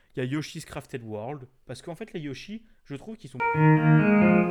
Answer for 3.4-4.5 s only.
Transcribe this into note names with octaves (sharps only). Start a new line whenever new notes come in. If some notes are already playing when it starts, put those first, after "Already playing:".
Already playing: A#4
D#3
A#3
G#3
F3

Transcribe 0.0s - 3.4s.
Il y a Yoshi's Crafted World, parce qu'en fait les Yoshi, je trouve qu'ils sont